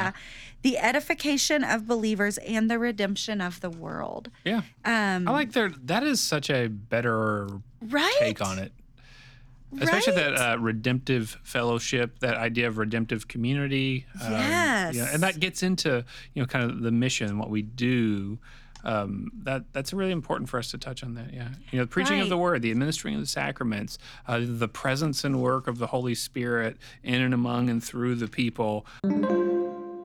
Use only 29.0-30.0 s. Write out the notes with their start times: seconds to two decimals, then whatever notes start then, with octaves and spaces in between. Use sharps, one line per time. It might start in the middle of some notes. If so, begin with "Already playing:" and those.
29.04 G3
29.10 D4
29.17 G#3
29.23 C5
29.30 F4